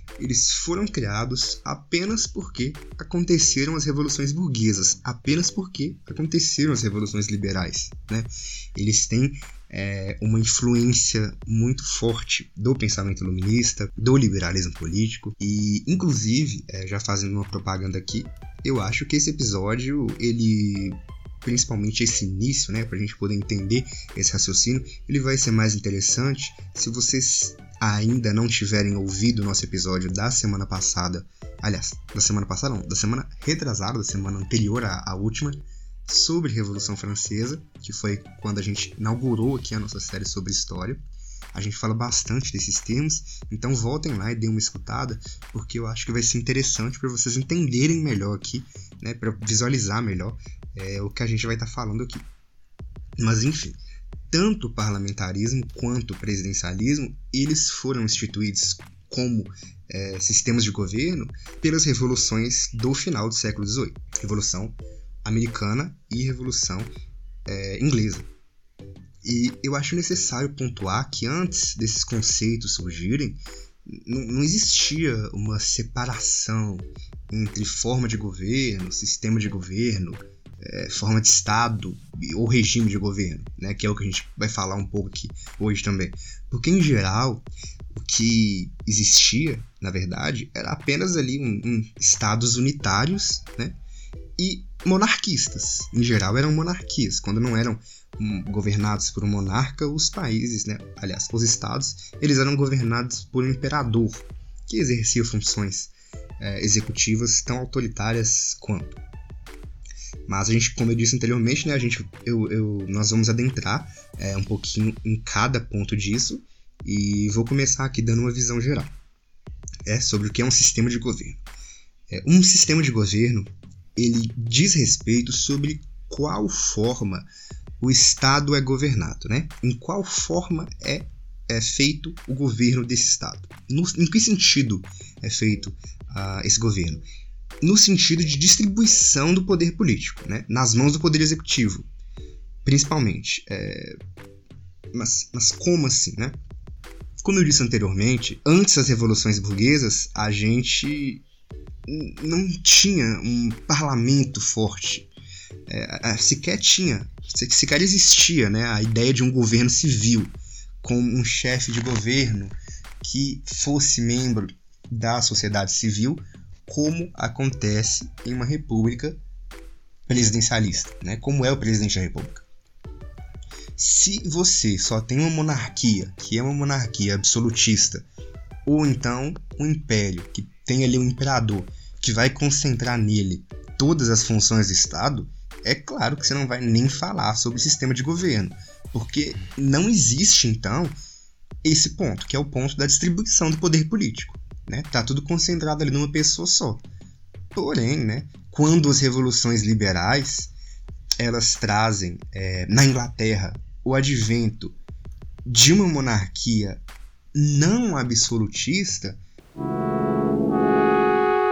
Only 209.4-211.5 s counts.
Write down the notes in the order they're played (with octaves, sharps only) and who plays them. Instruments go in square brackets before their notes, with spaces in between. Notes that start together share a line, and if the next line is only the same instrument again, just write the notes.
[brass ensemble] C#2 C#3 E3 A3 E4 F#4
F#4 G#4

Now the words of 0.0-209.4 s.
Eles foram criados apenas porque aconteceram as revoluções burguesas, apenas porque aconteceram as revoluções liberais, né? Eles têm é, uma influência muito forte do pensamento iluminista, do liberalismo político. E, inclusive, é, já fazendo uma propaganda aqui, eu acho que esse episódio ele principalmente esse início, né, para a gente poder entender esse raciocínio, ele vai ser mais interessante se vocês ainda não tiverem ouvido o nosso episódio da semana passada, aliás, da semana passada não, da semana retrasada, da semana anterior à, à última, sobre Revolução Francesa, que foi quando a gente inaugurou aqui a nossa série sobre história. A gente fala bastante desses termos, então voltem lá e deem uma escutada, porque eu acho que vai ser interessante para vocês entenderem melhor aqui, né, para visualizar melhor é, o que a gente vai estar tá falando aqui. Mas enfim, tanto o parlamentarismo quanto o presidencialismo, eles foram instituídos como é, sistemas de governo pelas revoluções do final do século XVIII. Revolução americana e Revolução é, Inglesa. E eu acho necessário pontuar que antes desses conceitos surgirem, não existia uma separação entre forma de governo, sistema de governo, é, forma de Estado ou regime de governo, né, que é o que a gente vai falar um pouco aqui hoje também. Porque, em geral, o que existia, na verdade, era apenas ali um, um estados unitários né, e monarquistas. Em geral, eram monarquias. Quando não eram governados por um monarca, os países, né, aliás, os estados, eles eram governados por um imperador que exercia funções é, executivas tão autoritárias quanto. Mas a gente, como eu disse anteriormente, né, a gente, eu, eu, nós vamos adentrar é, um pouquinho em cada ponto disso e vou começar aqui dando uma visão geral é, sobre o que é um sistema de governo. É, um sistema de governo ele diz respeito sobre qual forma o Estado é governado, né? Em qual forma é, é feito o governo desse Estado? No, em que sentido é feito uh, esse governo? No sentido de distribuição do poder político, né? Nas mãos do poder executivo, principalmente. É... Mas, mas como assim, né? Como eu disse anteriormente, antes das revoluções burguesas, a gente não tinha um parlamento forte. É, sequer tinha, sequer existia né, a ideia de um governo civil, com um chefe de governo que fosse membro da sociedade civil, como acontece em uma república presidencialista, né? Como é o presidente da República. Se você só tem uma monarquia, que é uma monarquia absolutista, ou então um império, que tem ali um imperador, que vai concentrar nele todas as funções do Estado, é claro que você não vai nem falar sobre o sistema de governo, porque não existe então esse ponto, que é o ponto da distribuição do poder político. Né? Tá tudo concentrado ali numa pessoa só. Porém, né, quando as revoluções liberais elas trazem é, na Inglaterra o advento de uma monarquia não absolutista,